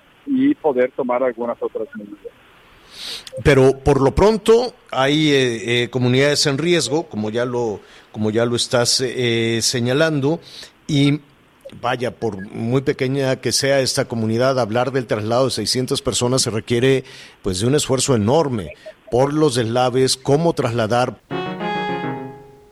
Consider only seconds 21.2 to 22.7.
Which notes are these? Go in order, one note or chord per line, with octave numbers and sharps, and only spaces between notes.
C#3 F3 F#4
D#3 F#3
F3 G#3 G#4
D#3 F#3
C#3 F3
C3 D#3
C3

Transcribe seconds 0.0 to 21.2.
y poder tomar algunas otras medidas. Pero por lo pronto hay eh, eh, comunidades en riesgo, como ya lo, como ya lo estás eh, señalando, y vaya, por muy pequeña que sea esta comunidad, hablar del traslado de 600 personas se requiere pues de un esfuerzo enorme por los deslaves, cómo trasladar